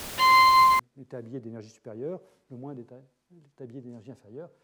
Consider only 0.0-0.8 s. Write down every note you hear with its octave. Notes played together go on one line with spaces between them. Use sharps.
C6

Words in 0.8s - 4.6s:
l'état habillé d'énergie supérieure, le moins l'état habillé d'énergie inférieure,